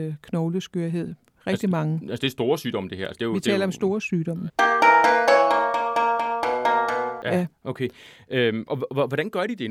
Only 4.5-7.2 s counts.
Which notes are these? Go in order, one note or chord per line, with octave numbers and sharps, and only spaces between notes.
A#3 G4
E3 A#4
A#3 B4
E3 C#5
A#3
A#3
A#3
A#3
B2
A#3
B2